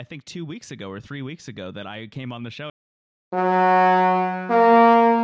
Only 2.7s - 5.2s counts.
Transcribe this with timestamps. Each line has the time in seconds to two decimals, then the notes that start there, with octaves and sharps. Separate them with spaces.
3.33 F#3
4.50 A#3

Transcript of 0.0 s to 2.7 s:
I think two weeks ago or three weeks ago that I came on the show